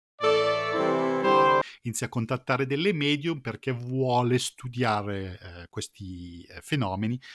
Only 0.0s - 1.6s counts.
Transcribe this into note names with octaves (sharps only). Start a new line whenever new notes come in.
A2 E3 A3 A4 D5
C3 E3 G3 C4 E4
D3 G3 E4 G4 C5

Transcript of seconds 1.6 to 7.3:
inizia a contattare delle medium perché vuole studiare eh, questi eh, fenomeni